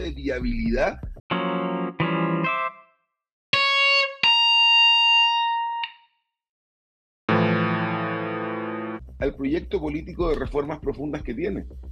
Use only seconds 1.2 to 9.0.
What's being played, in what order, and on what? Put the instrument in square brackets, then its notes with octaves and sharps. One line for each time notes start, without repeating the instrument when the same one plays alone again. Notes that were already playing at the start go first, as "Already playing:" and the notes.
[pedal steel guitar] F3 F#3 A#3 C#4
E3 F3 G3 C#4
C5 E5 D6
[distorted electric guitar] C#5
A#5
[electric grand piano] A2 E3 F3